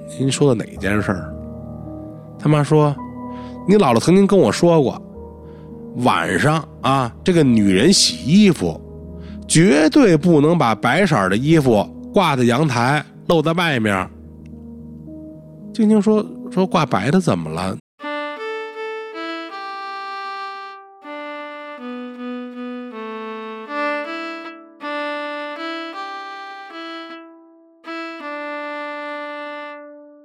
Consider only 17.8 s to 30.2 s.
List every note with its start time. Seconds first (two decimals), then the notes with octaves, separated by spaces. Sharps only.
18.00 D4
18.38 A4
18.75 A4
19.14 E4
19.51 G4
21.04 D4
21.79 B3
22.17 B3
22.54 B3
22.93 A3
23.67 D4
24.06 E4
24.81 D4
25.57 E4
25.95 G4
26.71 E4
27.85 E4
28.22 D4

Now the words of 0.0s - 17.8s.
您说的哪件事儿？他妈说：“你姥姥曾经跟我说过，晚上啊，这个女人洗衣服，绝对不能把白色的衣服挂在阳台，露在外面。”晶晶说：“说挂白的怎么了？